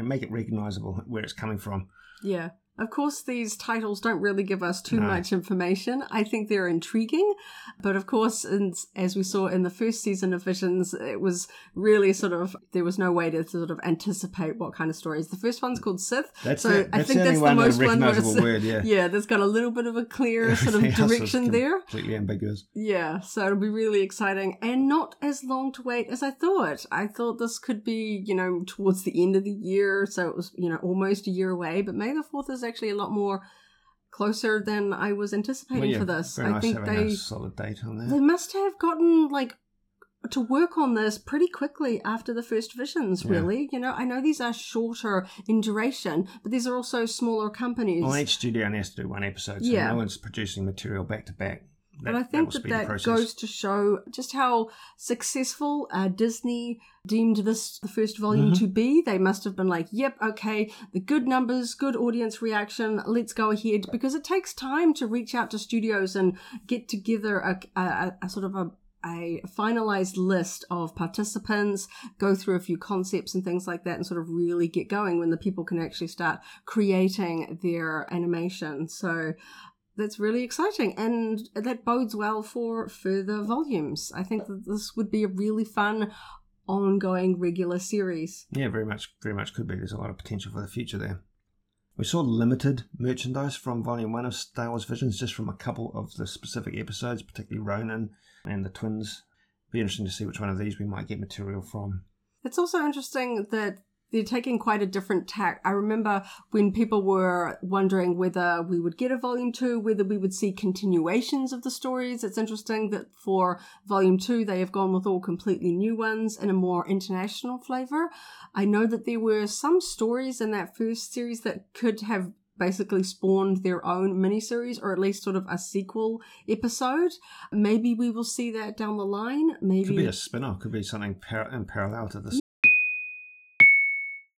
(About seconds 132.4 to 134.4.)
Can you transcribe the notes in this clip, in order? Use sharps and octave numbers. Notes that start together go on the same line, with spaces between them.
D#7
C#7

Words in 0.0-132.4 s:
make it recognizable where it's coming from. Yeah. Of course, these titles don't really give us too No. much information. I think they're intriguing. But of course, as we saw in the first season of Visions, it was really sort of, there was no way to sort of anticipate what kind of stories. The first one's called Sith. That's so it. I That's think the that's the most one where yeah. yeah, there's got a little bit of a clear sort of Everything else is direction there. Completely ambiguous. Yeah, so it'll be really exciting and not as long to wait as I thought. I thought this could be, you know, towards the end of the year, so it was, you know, almost a year away, but May the 4th is actually a lot more closer than I was anticipating Well, yeah, for this. I nice think they solid date on they must have gotten like to work on this pretty quickly after the first visions, Yeah. really. You know, I know these are shorter in duration, but these are also smaller companies. Well, each studio only has to do one episode, so Yeah. no one's producing material back to back. But I think that that, goes to show just how successful uh, Disney deemed this the first volume Mm-hmm. to be. They must have been like, "Yep, okay, the good numbers, good audience reaction. Let's go ahead," because it takes time to reach out to studios and get together a, a, a sort of a a finalized list of participants, go through a few concepts and things like that, and sort of really get going when the people can actually start creating their animation. So that's really exciting and that bodes well for further volumes. I think that this would be a really fun ongoing regular series. Yeah, very much, very much could be. There's a lot of potential for the future there. We saw limited merchandise from Volume 1 of Star Wars Visions, just from a couple of the specific episodes, particularly Ronin and the twins. Be interesting to see which one of these we might get material from. It's also interesting that they're taking quite a different tack. I remember when people were wondering whether we would get a volume two, whether we would see continuations of the stories. It's interesting that for volume two, they have gone with all completely new ones and a more international flavor. I know that there were some stories in that first series that could have basically spawned their own miniseries or at least sort of a sequel episode. Maybe we will see that down the line. Maybe Could be a spin off, could be something par- in parallel to the Star